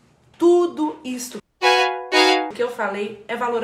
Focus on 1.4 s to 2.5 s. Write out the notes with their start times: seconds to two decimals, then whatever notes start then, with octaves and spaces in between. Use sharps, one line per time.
1.62 F#4 B4 F5 G#5
2.12 D#4 F#4 B4 F5 G#5